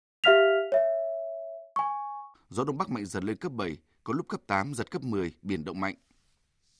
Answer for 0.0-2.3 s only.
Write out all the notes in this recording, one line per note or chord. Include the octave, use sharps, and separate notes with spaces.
G4 E5 F5 F6 B6 F7
C#5 E5
G#5 C#6